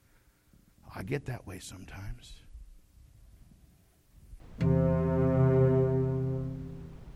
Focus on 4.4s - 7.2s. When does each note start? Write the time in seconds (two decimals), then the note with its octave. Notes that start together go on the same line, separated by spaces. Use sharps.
4.61 E2 C3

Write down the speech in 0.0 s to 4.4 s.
I get that way sometimes.